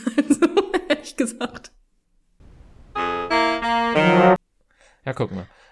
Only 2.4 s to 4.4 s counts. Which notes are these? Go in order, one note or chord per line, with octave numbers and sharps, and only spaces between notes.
F2 G#4
A#3 E4
A#3
D#3 F3 F#3